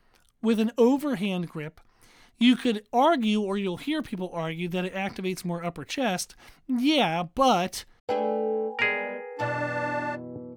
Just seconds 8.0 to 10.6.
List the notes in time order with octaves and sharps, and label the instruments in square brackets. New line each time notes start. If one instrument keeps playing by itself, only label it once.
[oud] A3 D4 G#4 [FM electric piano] B4 G5 G#5
[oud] G3 G#3 B3 [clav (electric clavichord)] G#4 A#4
[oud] F#2 B2 E3 [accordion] D4 A5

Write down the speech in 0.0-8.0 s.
with an overhand grip, you could argue, or you'll hear people argue, that it activates more upper chest. Yeah, but